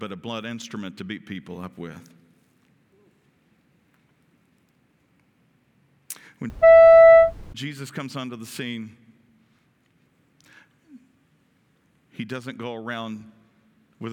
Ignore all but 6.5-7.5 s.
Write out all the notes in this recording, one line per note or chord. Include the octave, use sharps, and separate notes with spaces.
E5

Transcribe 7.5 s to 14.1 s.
Jesus comes onto the scene, he doesn't go around with